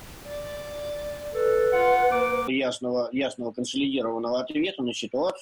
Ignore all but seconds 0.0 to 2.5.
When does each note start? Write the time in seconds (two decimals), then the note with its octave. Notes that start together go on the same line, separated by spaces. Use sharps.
0.27 D5
1.33 A4 B4
1.72 F4 F#5
2.11 A#3 D6